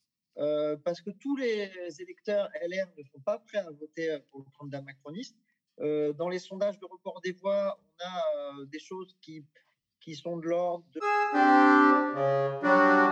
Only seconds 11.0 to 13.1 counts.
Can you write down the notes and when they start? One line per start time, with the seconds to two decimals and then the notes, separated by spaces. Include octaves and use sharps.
11.01 G#4 E6
11.34 C4 D4 G4
12.13 C#3
12.63 F#3 G3 D4 F#4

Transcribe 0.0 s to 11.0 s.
parce que tous les électeurs LR ne sont pas prêts à voter pour le candidat macroniste. dans les sondages de report des voix, on a des choses qui qui sont de l'ordre de.